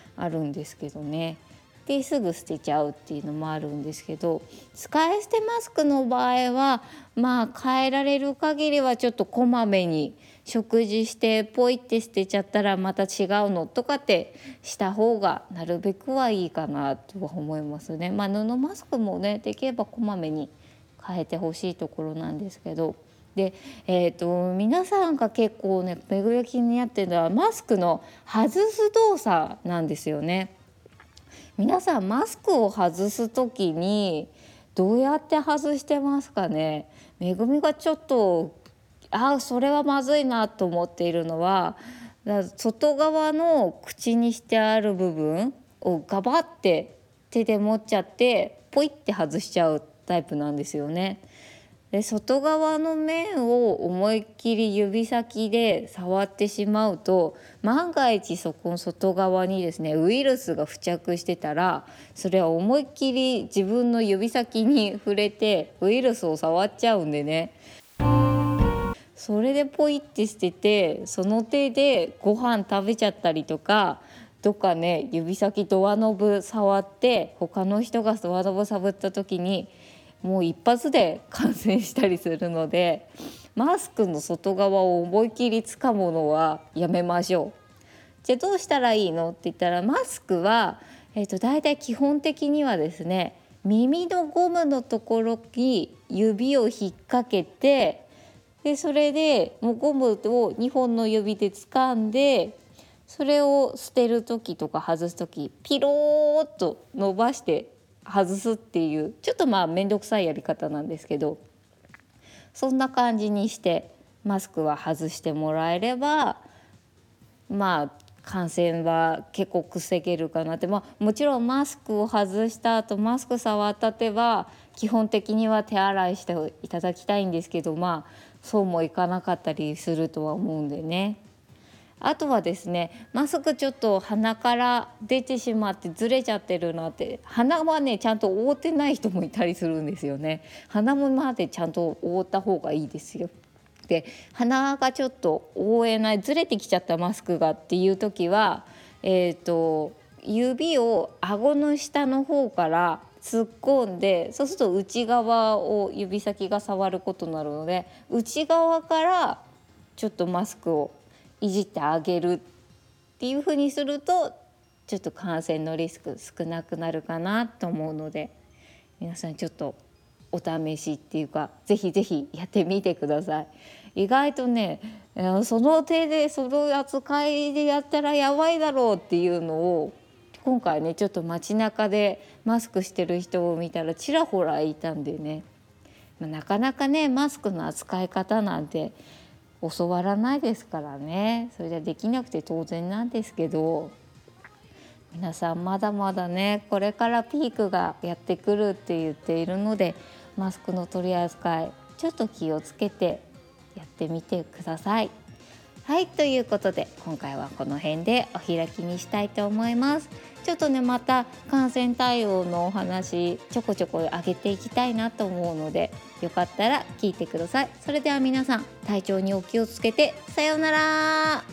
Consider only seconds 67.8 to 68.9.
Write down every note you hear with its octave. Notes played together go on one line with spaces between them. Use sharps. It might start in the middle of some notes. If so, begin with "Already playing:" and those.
A#1 C4 D4
F#3 B3 F#4 A#4